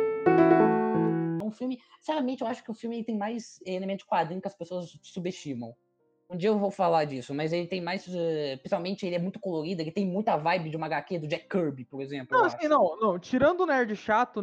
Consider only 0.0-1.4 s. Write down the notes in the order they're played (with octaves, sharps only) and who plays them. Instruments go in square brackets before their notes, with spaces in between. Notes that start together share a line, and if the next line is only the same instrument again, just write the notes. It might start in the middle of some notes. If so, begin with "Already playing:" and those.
Already playing: [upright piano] A4
[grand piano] E3 [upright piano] F#4
[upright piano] E4
F#4
[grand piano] A3
E3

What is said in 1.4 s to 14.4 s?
um filme. Sinceramente, eu acho que o filme tem mais elemento de quadrinho que as pessoas subestimam. Um dia eu vou falar disso, mas ele tem mais. eh, Principalmente, ele é muito colorido, ele tem muita vibe de uma HQ do Jack Kirby, por exemplo. Não, assim, não, não. Tirando o nerd chato,